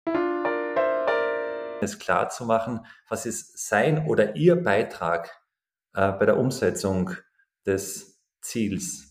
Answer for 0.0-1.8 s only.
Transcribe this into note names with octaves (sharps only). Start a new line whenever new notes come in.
E4
D4 F4
A#4 D5
C5 E5
A#4 D5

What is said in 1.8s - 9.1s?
es klar zu machen, was ist sein oder ihr Beitrag äh, bei der Umsetzung des Ziels,